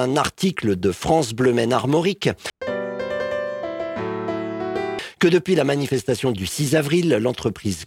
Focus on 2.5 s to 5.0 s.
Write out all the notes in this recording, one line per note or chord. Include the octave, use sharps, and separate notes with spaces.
C5
B2 G3 B3 D5
C5
D5
C5
D5
E4
E4
A2 F#3 A3
E4
F#4
G4